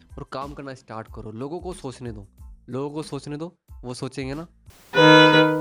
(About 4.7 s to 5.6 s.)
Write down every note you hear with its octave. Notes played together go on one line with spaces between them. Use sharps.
D#3 B4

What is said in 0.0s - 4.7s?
और काम करना स्टार्ट करो। लोगों को सोचने दो। लोगों को सोचने दो। वो सोचेंगे ना।